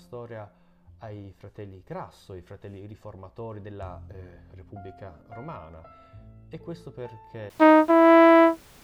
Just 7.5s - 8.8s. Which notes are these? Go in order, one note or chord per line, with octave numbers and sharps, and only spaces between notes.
D#4
E4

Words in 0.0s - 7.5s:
storia ai fratelli Grasso, i fratelli riformatori della eh, Repubblica Romana. E questo perché